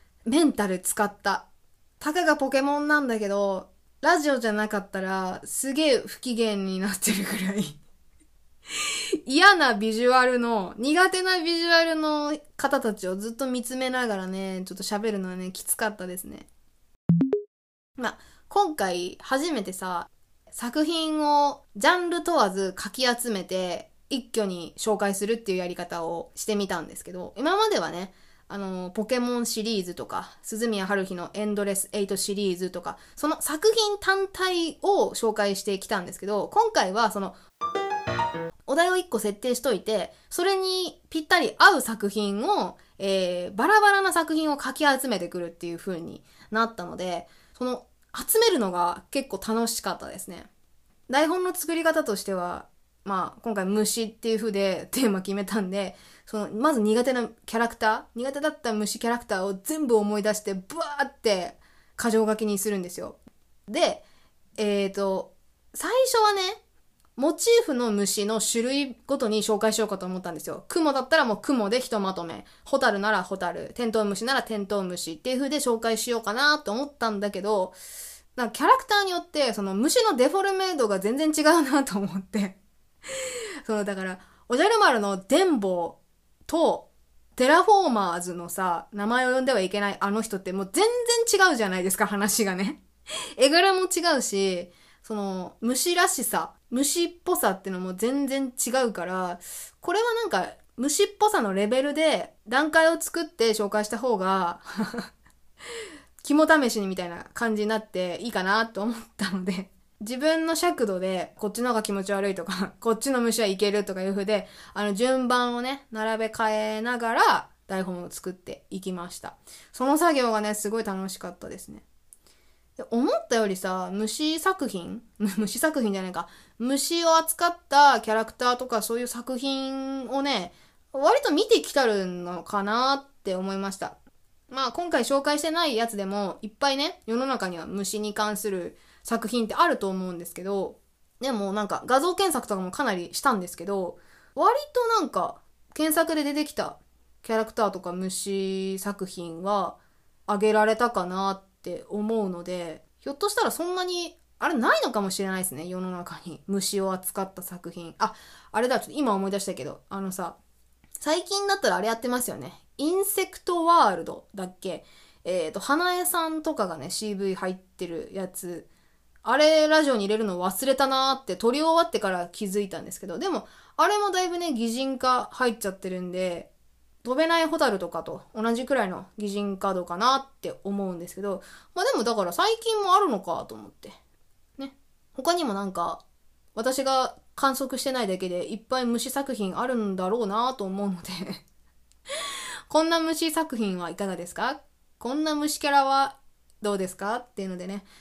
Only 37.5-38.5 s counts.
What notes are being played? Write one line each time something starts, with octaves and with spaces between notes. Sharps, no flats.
D6
G4
G#5
A#1
A#5
E3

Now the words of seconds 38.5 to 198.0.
お題を1個設定しといて、それにぴったり合う作品を、えー、バラバラな作品を書き集めてくるっていう風になったので、その集めるのが結構楽しかったですね。台本の作り方としては、まあ、今回虫っていう風でテーマ決めたんで、その、まず苦手なキャラクター、苦手だった虫キャラクターを全部思い出して、ブワーって、箇条書きにするんですよ。で、えーと、最初はね、モチーフの虫の種類ごとに紹介しようかと思ったんですよ。雲だったらもう雲でひとまとめ。ホタルならホタル。テントウムシならテントウムシっていう風で紹介しようかなと思ったんだけど、なんかキャラクターによって、その虫のデフォルメ度が全然違うなと思って。その、だから、おじゃる丸のデンボと、テラフォーマーズのさ、名前を呼んではいけないあの人ってもう全然違うじゃないですか、話がね。絵柄も違うし、その、虫らしさ、虫っぽさってのも全然違うから、これはなんか、虫っぽさのレベルで段階を作って紹介した方が、肝試しにみたいな感じになっていいかなと思ったので、 自分の尺度で、こっちの方が気持ち悪いとか、 こっちの虫はいけるとかいう風で、あの、順番をね、並べ替えながら、台本を作っていきました。その作業がね、すごい楽しかったですね。で思ったよりさ、虫作品 虫作品じゃないか。虫を扱ったキャラクターとかそういう作品をね、割と見てきたるのかなって思いました。まあ今回紹介してないやつでもいっぱいね、世の中には虫に関する作品ってあると思うんですけど、でもなんか画像検索とかもかなりしたんですけど、割となんか検索で出てきたキャラクターとか虫作品はあげられたかなって思うので、ひょっとしたらそんなにあれないのかもしれないですね、世の中に。虫を扱った作品。あ、あれだ、ちょっと今思い出したけど、あのさ、最近だったらあれやってますよね。インセクトワールドだっけ？えっ、ー、と、花江さんとかがね、CV 入ってるやつ。あれ、ラジオに入れるの忘れたなーって、撮り終わってから気づいたんですけど、でも、あれもだいぶね、擬人化入っちゃってるんで、飛べないホタルとかと同じくらいの擬人化度かなって思うんですけど、まあでもだから最近もあるのかと思って。ね。他にもなんか、私が観測してないだけでいっぱい虫作品あるんだろうなと思うのでこんな虫作品はいかがですか？こんな虫キャラはどうですか？っていうのでね、